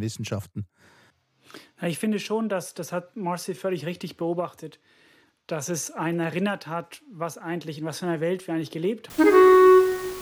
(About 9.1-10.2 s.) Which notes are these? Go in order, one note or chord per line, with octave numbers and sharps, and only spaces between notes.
D#4
G#4
F#4